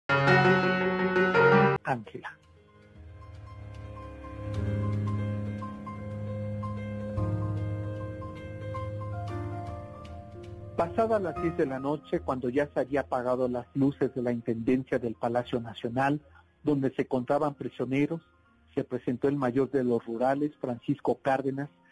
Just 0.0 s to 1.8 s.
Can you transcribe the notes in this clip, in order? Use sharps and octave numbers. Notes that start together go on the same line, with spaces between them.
C#3
F#3 F#4
F#3
F#3
F#3
F#3
F#3
C#3 A#4
G3 G4